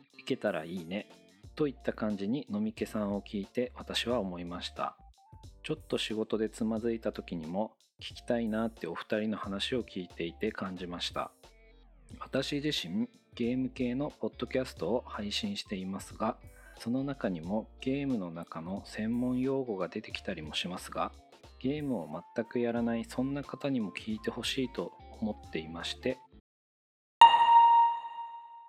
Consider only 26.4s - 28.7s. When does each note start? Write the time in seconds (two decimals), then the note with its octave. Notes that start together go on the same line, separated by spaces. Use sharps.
27.21 A#5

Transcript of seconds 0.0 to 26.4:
いけたらいいね。といった感じに飲み気さんを聞いて私は思いました。ちょっと仕事でつまずいた時にも聞きたいなってお二人の話を聞いていて感じました。私自身ゲーム系のポッドキャストを配信していますがその中にもゲームの中の専門用語が出てきたりもしますがゲームを全くやらないそんな方にも聞いてほしいと思っていまして